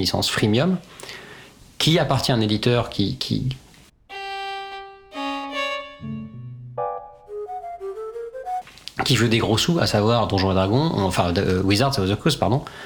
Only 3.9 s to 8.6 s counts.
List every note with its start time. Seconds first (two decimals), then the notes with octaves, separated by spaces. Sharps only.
4.10 G4
5.12 C#4 D#5
5.50 C#5 D5
5.99 E2 G2 C#3 A3
6.34 B2
6.78 B4 D5 F5 G5 G#5 D6
7.28 G#4
7.47 F#5
7.62 F5
7.80 G4
7.95 A4
8.13 A#4
8.33 C5
8.45 F#5